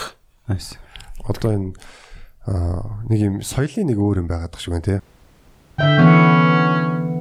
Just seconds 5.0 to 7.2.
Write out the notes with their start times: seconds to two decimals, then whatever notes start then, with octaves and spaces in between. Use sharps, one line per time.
5.78 D3 E5 G5
5.98 E3 B3 C#4 F#5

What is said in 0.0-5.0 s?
nice. Одоо энэ аа нэг юм соёлын нэг өөр юм байгаад байгаа шүү гэн тий.